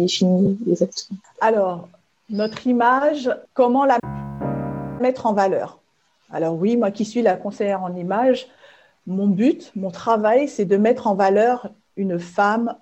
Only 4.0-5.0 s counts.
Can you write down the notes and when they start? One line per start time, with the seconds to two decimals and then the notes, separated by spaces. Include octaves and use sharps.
4.03 C#2
4.41 C#3 G3 A#3 D#4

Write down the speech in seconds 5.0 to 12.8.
mettre en valeur? Alors oui, moi qui suis la conseillère en image, mon but, mon travail, c'est de mettre en valeur une femme,